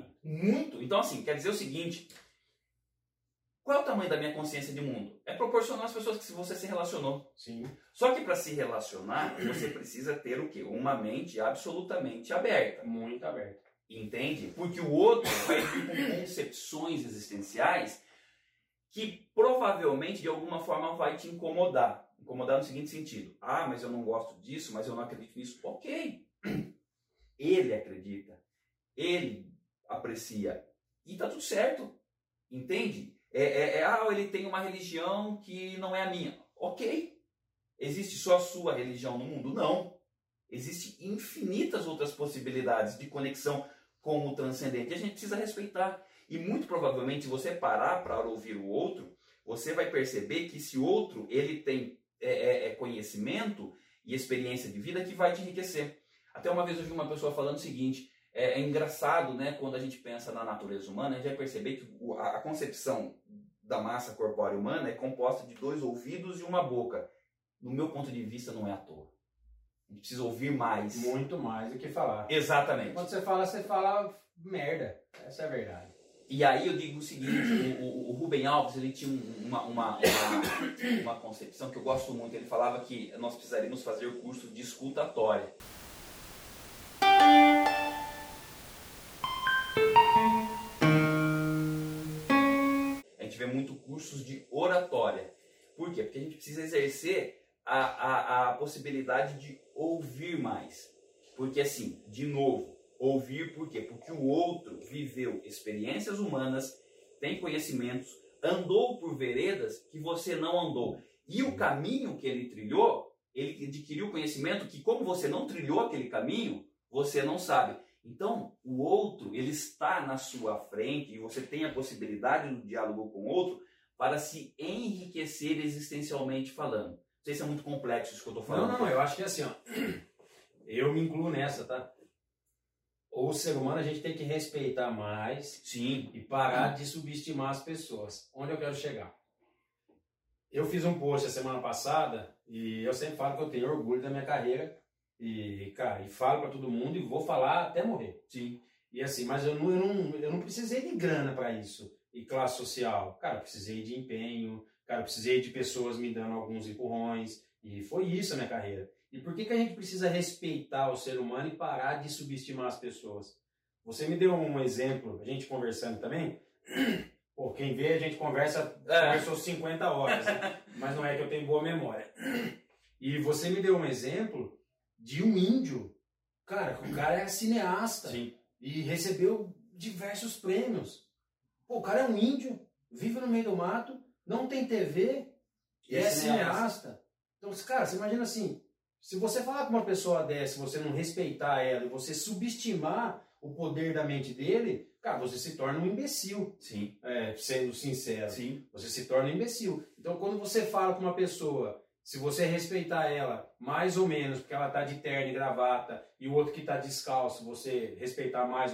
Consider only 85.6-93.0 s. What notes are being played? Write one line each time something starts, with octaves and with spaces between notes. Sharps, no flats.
G4
D4
A5
C6
G6
A4
A#5
A3
D#3
C#4